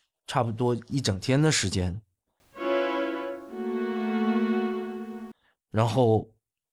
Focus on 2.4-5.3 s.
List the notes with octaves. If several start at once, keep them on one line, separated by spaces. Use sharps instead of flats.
C#4 E4 F4 B4 C#5
A3 A#3 F#4